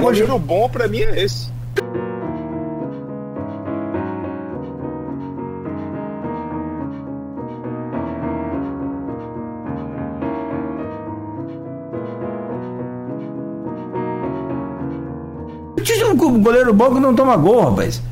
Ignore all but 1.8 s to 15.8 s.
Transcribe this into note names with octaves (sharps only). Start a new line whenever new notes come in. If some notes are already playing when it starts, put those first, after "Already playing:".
Already playing: A#2 F#3 B3
A#2 F#3 B3
D#2 D#3 A#3 E4
D#2 D#3 A#3 E4
C#3 G#3 B3
C#3 G#3 B3
G#2 E3 G#3 C#4 E4
G#2 E3 G#3 C#4 E4
G#2 F#3 C#4
G#2 F#3 C#4
D#2 C#3 F#3 B3 D#4
D#2 C#3 F#3 B3 D#4
F#2 C#3 F#3 A#3
F#2 C#3 F#3 A#3
F#2 D#3 G#3
F#2 D#3 G#3
E2 D#3 A#3 D#4
E2 D#3 A#3 D#4
C#3 G#3 C#4
C#3 G#3 C#4
B2 A#3 D#4
B2 A#3 D#4
E2 D#3 A#3 C#4 E4
E2 D#3 A#3 C#4 E4
C#2 C#3 F#3 C#4
C#2 C#3 F#3 C#4
A#2 A#3 D#4
A#2 A#3 D#4
D#2 C#3 G#3
D#2 C#3 G#3
D#2 D#3 A#3 C#4 E4
D#2 D#3 A#3 C#4 E4
G#2 E3 A#3 D#4
G#2 E3 A#3 D#4
C#3 E3 B3 E4
C#3 E3 B3 E4
A#2 G#3 B3 E4
A#2 G#3 B3 E4
B2 F#3 B3
B2 F#3 B3
C#3 E3 G#3
C#3 E3 G#3
B2 F#3 A#3 D#4
B2 F#3 A#3 D#4
D#2 C#3 F#3 C#4 E4
D#2 C#3 F#3 C#4 E4
D#2 C#3 E3
D#2 C#3 E3
E2 D#3 A#3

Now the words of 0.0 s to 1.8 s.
O goleiro bom pra mim é esse.